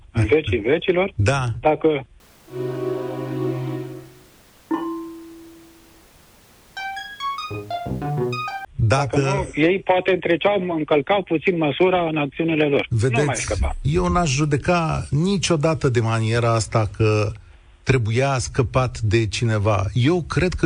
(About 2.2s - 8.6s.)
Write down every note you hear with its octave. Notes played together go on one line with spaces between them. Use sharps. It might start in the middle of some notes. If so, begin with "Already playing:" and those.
C3 C4 D#4 E4 F#4
E4 C6
G5
G#6
C#6
D#6
G#2
F5
C2
D3
B2
D#6
G5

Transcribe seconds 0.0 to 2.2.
în vecii vecilor. Da. Dacă